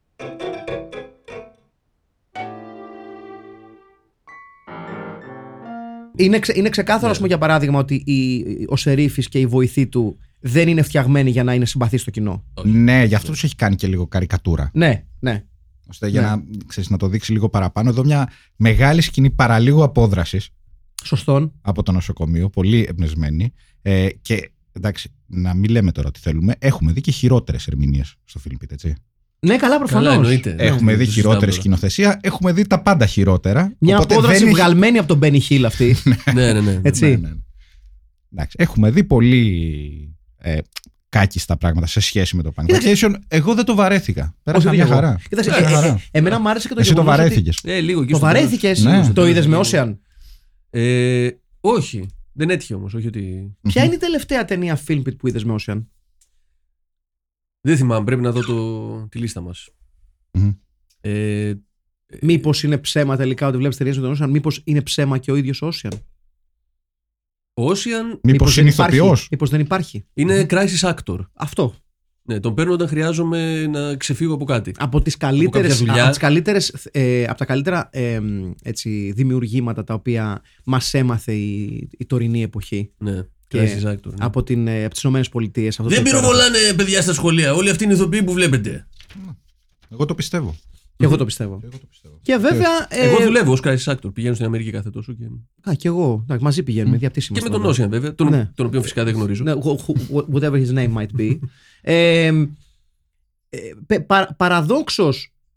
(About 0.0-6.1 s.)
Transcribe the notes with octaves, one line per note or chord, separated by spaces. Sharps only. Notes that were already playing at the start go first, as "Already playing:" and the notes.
A3 B3 C4 E4
C4 E4 F#4 G4 A#4 F5
E4 G5
E3 A3 G4 A#4 B4 C#5
C4 G#4 B4
A3 B3 A#4
A2 D#4 F4 G4 F#5
C#6 B6
A1 F2 B5
A1 F2 G#2 G3 A#4 A6
A2 C3 A6
A#3 F5